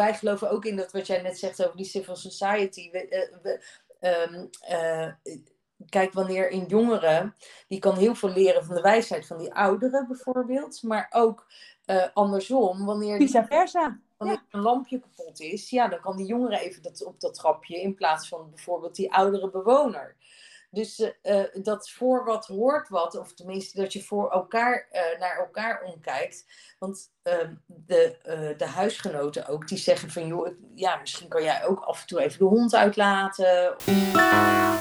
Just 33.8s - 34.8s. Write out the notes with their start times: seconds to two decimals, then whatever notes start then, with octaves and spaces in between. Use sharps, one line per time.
33.88 G3 F#4 G4
34.15 E4 F#4 E6 A6
34.32 G#2